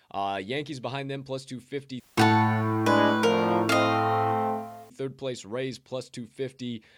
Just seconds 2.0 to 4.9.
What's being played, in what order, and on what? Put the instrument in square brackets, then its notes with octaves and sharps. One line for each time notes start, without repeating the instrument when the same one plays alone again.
[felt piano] A2 [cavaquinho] C#5 F#5 A5
[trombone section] G#3 D4 [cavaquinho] B4
[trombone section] F2 D3 F3 [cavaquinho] A#4
[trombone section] A3 C4 [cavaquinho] D#5 F5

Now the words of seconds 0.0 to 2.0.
Uh, Yankees behind them plus 250.